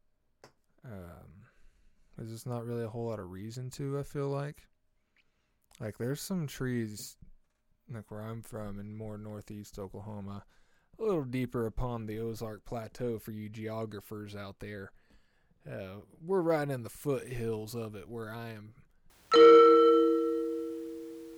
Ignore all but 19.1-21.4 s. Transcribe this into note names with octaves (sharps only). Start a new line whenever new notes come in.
E4 A#4 E6